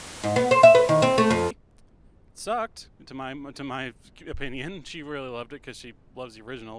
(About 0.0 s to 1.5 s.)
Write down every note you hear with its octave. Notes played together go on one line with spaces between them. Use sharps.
G#2
B3
C5
E5
B4
D#3
C4
A3
F2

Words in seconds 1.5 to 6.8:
It sucked to my to my opinion. She really loved it because she loves the original.